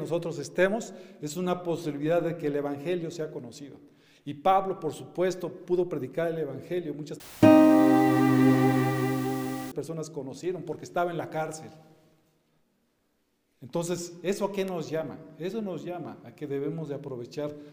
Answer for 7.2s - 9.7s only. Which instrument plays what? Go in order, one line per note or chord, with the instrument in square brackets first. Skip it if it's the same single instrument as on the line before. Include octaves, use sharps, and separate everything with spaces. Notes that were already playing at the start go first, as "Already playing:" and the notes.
[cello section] C3 G4 [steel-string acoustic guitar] C4 D#5 [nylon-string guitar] D#4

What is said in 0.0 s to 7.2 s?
nosotros estemos es una posibilidad de que el Evangelio sea conocido. Y Pablo, por supuesto, pudo predicar el Evangelio. Muchas